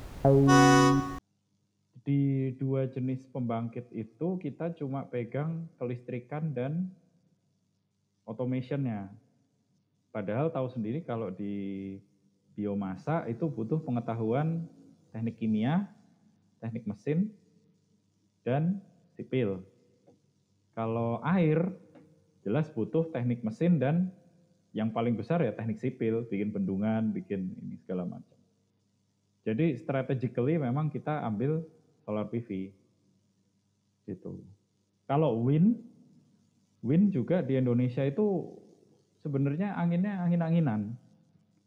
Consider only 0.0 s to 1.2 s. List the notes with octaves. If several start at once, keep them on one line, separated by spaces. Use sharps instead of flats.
C#3
B3 F#4